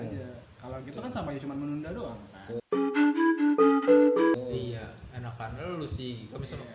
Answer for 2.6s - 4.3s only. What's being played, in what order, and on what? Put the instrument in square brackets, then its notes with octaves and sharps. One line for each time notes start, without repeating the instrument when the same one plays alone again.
[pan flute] C#4 [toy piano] G#4
[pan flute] D4
E4
D4
[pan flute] C#4 [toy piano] A4
[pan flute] C#4
[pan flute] D4 [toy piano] B4
[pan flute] E4 [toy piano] G#4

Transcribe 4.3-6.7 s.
iya enakan lu sih kalau misal, Iya.